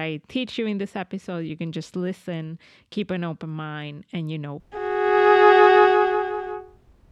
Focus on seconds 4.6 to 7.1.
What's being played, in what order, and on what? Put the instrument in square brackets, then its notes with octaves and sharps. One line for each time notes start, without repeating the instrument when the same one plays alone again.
[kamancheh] F#4 G#4